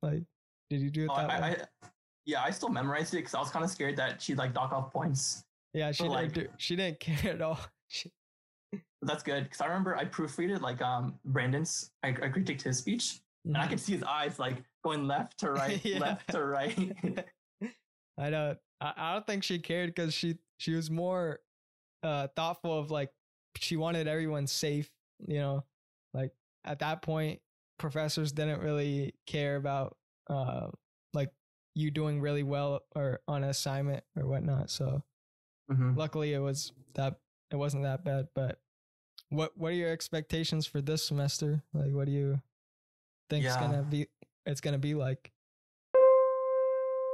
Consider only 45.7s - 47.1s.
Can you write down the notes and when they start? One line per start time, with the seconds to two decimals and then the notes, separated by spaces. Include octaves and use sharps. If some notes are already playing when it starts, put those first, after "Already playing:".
45.94 C5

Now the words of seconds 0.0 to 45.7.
Like did you do it Oh, that way? I, I, yeah, I still memorized it because I was kind of scared that she'd like dock off points. yeah, she but, didn't like- do, she didn't care at all. She, that's good because I remember I proofreaded like um Brandon's. I, I critiqued his speech, and I could see his eyes like going left to right, Mm-hmm. Yeah. left to right. I know. I, I don't think she cared because she she was more uh thoughtful of like she wanted everyone safe. You know, like at that point, professors didn't really care about uh like you doing really well or on an assignment or whatnot. So Mhm. luckily, it was that it wasn't that bad. But what what are your expectations for this semester? Like, what do you think it's gonna be? It's gonna be like.